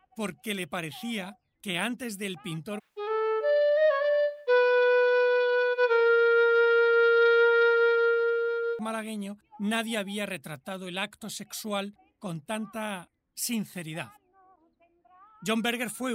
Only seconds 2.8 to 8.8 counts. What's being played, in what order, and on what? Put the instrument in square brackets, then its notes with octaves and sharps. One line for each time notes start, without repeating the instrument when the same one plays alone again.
[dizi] G#4
A4
D5
D#5
C#5
D5
B4
B4
A#4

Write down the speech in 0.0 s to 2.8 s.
porque le parecía que antes del pintor